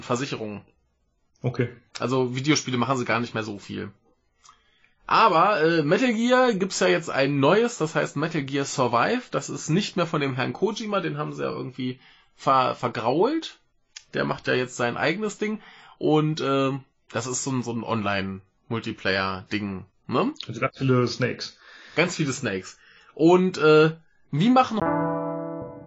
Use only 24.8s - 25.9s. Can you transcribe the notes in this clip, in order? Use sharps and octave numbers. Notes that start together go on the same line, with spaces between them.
E3 D4